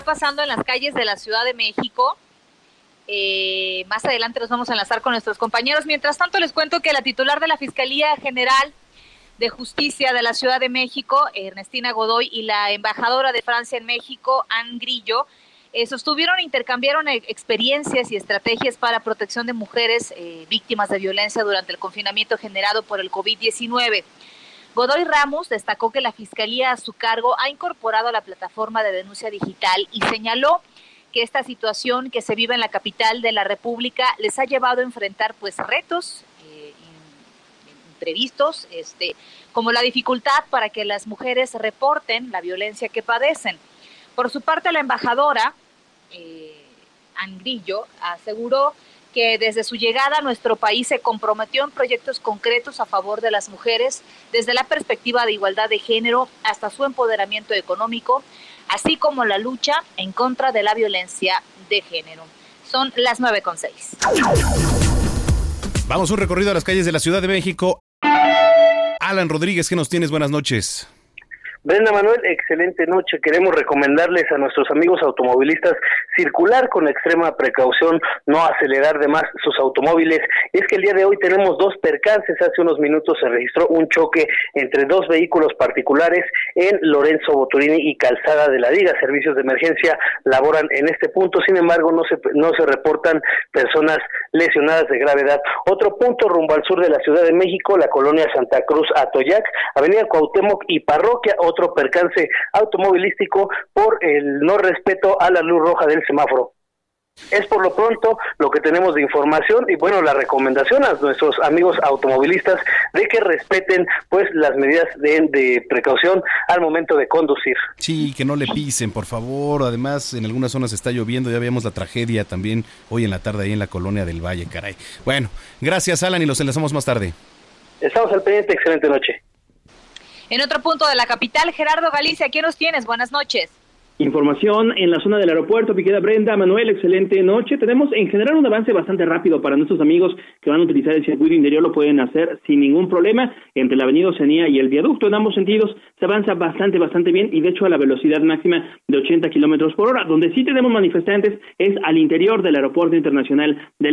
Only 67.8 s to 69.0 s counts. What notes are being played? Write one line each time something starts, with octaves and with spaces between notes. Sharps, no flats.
D4
F#5
E5